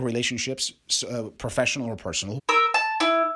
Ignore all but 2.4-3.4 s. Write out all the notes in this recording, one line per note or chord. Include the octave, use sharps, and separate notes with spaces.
A#4 E6
A5
E4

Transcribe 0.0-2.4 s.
relationships, uh, professional or personal?